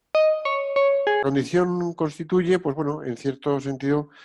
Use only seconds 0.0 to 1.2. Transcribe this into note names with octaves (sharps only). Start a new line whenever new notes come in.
D#5
C#5
C#5
G#4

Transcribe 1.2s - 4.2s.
condición, constituye, pues bueno, en cierto sentido,